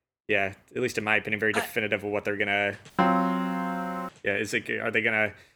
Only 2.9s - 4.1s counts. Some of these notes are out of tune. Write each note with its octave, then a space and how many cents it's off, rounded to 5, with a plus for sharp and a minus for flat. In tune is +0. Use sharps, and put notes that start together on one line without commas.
F#3 -5 C4 -5 F4 +0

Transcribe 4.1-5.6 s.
Yeah, is it? Are they gonna?